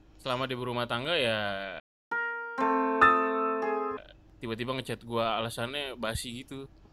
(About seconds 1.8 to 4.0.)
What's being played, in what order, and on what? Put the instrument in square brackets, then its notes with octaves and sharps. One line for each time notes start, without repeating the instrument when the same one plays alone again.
[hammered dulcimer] A#4
A3 C4
[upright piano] D#6 E6 A6
[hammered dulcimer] G#4